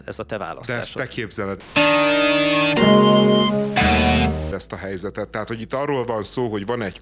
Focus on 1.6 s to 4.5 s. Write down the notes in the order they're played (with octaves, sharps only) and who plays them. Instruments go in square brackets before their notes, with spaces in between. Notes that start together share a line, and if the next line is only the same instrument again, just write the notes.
[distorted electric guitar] D#3 [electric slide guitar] D4
[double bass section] C#3 G#3 [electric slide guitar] A#3 F#4 A#4 [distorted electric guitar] C6
[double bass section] D#2 [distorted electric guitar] B2 [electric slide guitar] G3 A3 F#5